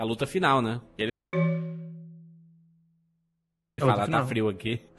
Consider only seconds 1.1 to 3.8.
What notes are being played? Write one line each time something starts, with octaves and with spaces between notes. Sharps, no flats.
E3 F#4 C#5 D5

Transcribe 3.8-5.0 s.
É fala, tá final. frio aqui.